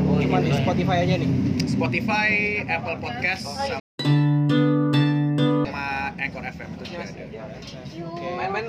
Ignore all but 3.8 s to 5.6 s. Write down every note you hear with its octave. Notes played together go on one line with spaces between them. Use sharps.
B5
D3 A5
B3 D4
D3 A5
B3 D4